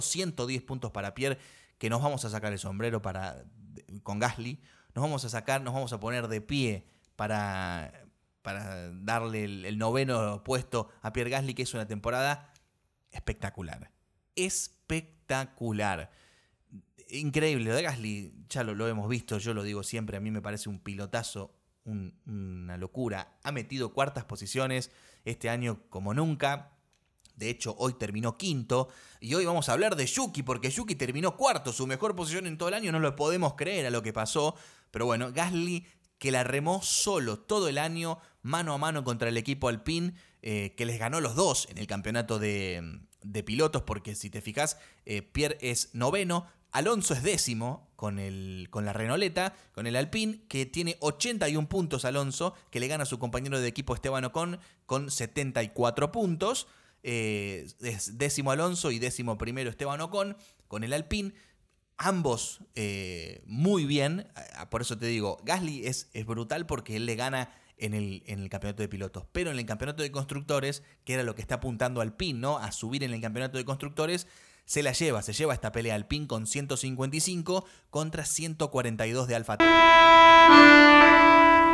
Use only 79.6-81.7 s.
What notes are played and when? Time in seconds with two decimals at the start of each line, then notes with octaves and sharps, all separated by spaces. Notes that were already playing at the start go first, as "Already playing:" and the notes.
Already playing: E4
80.50 D4
81.01 E4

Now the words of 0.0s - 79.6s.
110 puntos para Pierre, que nos vamos a sacar el sombrero para, con Gasly. Nos vamos a sacar, nos vamos a poner de pie para, para darle el, noveno puesto a Pierre Gasly, que es una temporada espectacular. Espectacular. Increíble. Lo de Gasly, ya lo, lo hemos visto, yo lo digo siempre, a mí me parece un pilotazo una locura. Ha metido cuartas posiciones este año como nunca. De hecho, hoy terminó quinto. Y hoy vamos a hablar de Yuki, porque Yuki terminó cuarto, su mejor posición en todo el año. No lo podemos creer a lo que pasó. Pero bueno, Gasly que la remó solo todo el año, mano a mano contra el equipo Alpine, eh, que les ganó los dos en el campeonato de, pilotos, porque si te fijas, eh, Pierre es noveno, Alonso es décimo con, el, con la Renoleta, con el Alpine, que tiene 81 puntos Alonso, que le gana a su compañero de equipo Esteban Ocon con 74 puntos. Eh, es décimo Alonso y décimo primero Esteban Ocon con el Alpine. Ambos eh, muy bien, por eso te digo, Gasly es, es brutal porque él le gana en el, en el, campeonato de pilotos. Pero en el campeonato de constructores, que era lo que está apuntando Alpine, ¿no? A subir en el campeonato de constructores, se la lleva, se lleva esta pelea al pin con 155 contra 142 de Alfa